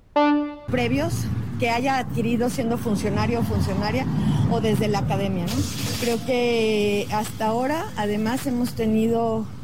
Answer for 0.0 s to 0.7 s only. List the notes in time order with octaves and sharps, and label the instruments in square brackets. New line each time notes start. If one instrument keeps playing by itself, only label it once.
[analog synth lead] D4